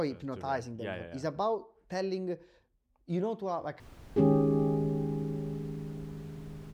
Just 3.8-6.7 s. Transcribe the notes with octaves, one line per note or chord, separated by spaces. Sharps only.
D#3 G#3 C#4 G4 G#4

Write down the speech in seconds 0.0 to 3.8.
trying to- to- hypnotizing them. yeah, yeah, It's about telling, you know, to a, like